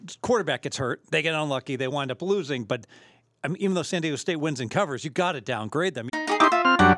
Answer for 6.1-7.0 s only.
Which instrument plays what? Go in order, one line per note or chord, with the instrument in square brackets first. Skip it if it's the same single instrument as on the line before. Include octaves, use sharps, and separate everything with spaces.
[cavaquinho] D#4
D#4 G4 G#4
[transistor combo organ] D#4 E4 G4 [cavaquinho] C6 D6
[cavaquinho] F4 [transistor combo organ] E5
[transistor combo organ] C4 F6
[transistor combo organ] F#2 G3 D4 [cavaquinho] F#5